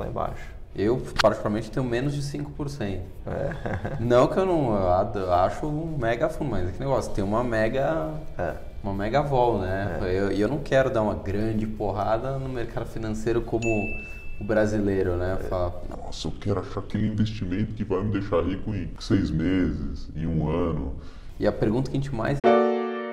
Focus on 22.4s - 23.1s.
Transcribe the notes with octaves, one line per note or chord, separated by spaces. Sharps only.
A#3 F#4 A4 D5